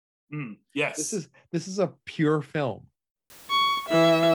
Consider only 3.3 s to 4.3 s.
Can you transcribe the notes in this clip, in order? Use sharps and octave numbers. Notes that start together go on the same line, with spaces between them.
C#6
E3 E5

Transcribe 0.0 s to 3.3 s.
Mm, yes. This is this is a pure film.